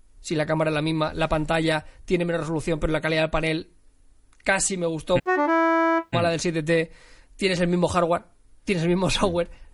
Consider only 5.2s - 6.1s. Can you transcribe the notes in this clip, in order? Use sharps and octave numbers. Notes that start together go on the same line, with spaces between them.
F#4
D4
E4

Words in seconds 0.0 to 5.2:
Si la cámara es la misma, la pantalla tiene menos resolución, pero la calidad del panel casi me gustó Mm.